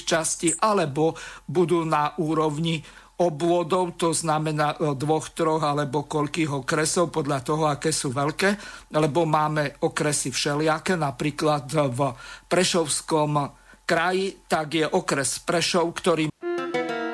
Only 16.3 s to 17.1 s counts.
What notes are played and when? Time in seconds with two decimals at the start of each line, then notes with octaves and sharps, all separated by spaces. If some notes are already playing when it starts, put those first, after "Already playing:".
16.42 F4
16.58 C4
16.73 B3 E4
16.89 A#3